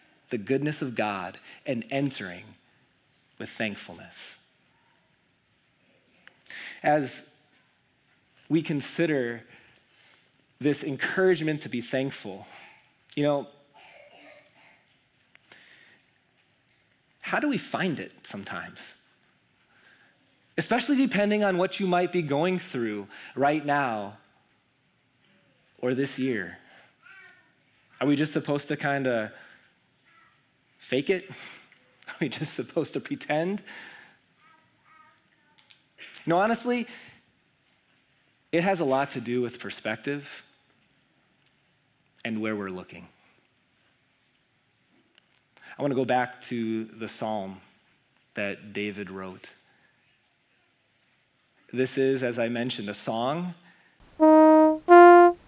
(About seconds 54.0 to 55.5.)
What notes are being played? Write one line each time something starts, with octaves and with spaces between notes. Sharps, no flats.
D#4
F4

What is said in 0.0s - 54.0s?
the goodness of God and entering with thankfulness? As we consider this encouragement to be thankful. You know, how do we find it sometimes? Especially depending on what you might be going through right now or this year. Are we just supposed to kind of fake it? Are we just supposed to pretend? Know, honestly, it has a lot to do with perspective and where we're looking. I want to go back to the psalm that David wrote. This is, as I mentioned, a song,